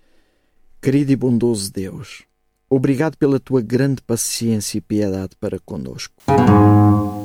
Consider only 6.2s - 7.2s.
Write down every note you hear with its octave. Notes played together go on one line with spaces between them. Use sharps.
C#3
B2
G#2